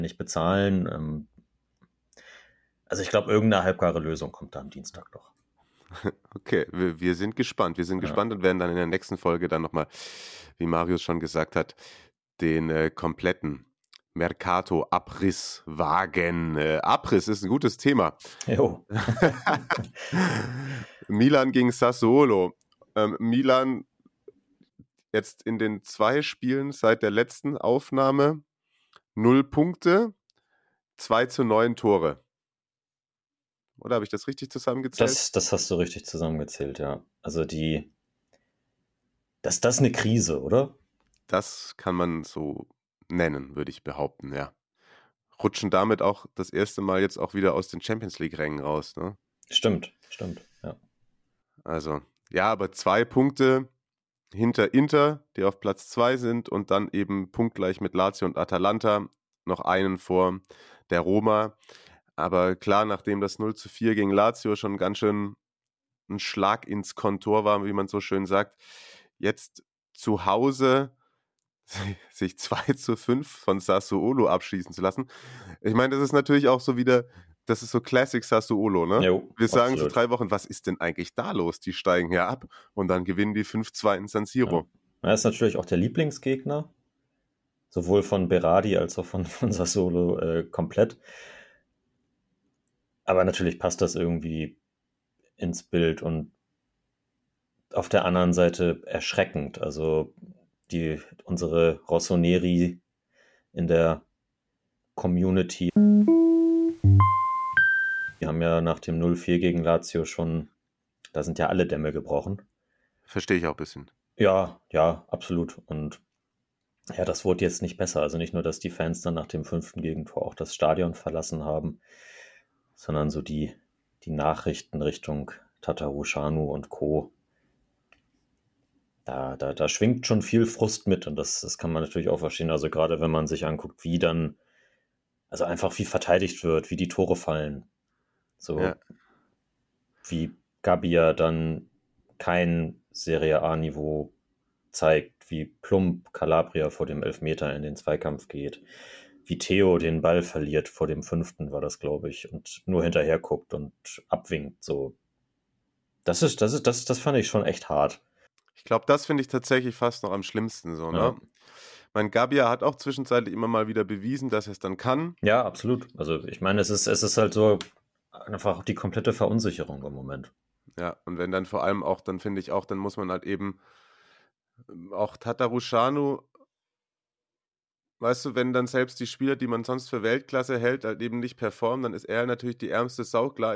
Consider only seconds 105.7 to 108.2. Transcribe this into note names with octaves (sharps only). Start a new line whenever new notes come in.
G#3
E4
G2
C6
G6